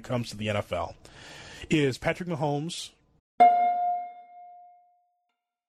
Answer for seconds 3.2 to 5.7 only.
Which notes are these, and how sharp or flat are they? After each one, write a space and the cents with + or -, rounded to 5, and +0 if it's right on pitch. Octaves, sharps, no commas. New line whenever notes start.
F5 +30